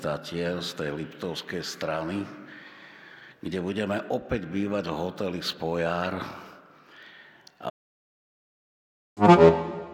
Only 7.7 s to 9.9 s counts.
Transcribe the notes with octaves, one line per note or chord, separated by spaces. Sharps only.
G#2
F3
E2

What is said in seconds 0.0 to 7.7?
Tatier z tej Liptovskej strany, kde budeme opäť bývať v hoteli Spojár a